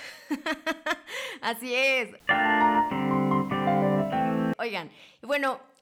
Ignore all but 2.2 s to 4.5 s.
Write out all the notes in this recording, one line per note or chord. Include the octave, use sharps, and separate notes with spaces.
A3 D4 F4 A#4 D5 G5
A5
A#5
A#5
D3 G3 C4
C6
C6
D3 G3 C4 D6
F5
D5
E5
E3 A3 C4 G5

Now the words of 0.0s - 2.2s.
Así es.